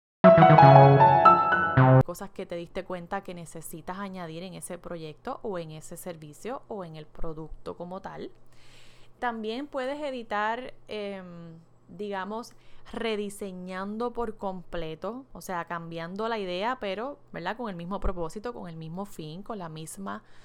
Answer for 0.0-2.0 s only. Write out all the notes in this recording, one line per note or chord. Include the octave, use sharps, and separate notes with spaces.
F#3 E5
E3
F#5
D#3
C#3 G#5
G#5
A5
E6
F#6
C3 F#6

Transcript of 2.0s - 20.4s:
cosas que te diste cuenta que necesitas añadir en ese proyecto o en ese servicio o en el producto como tal. También puedes editar, em, digamos, rediseñando por completo, o sea, cambiando la idea, pero, ¿verdad? Con el mismo propósito, con el mismo fin, con la misma